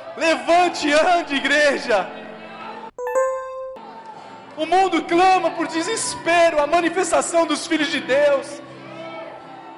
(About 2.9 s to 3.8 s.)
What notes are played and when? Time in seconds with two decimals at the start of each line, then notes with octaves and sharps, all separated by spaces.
2.98 B4
3.07 A5
3.15 C5